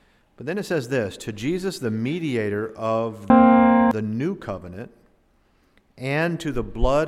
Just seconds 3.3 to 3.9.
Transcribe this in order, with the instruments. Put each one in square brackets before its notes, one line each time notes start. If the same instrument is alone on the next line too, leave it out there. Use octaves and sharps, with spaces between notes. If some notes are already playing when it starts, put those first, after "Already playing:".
Already playing: [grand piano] A#3 C4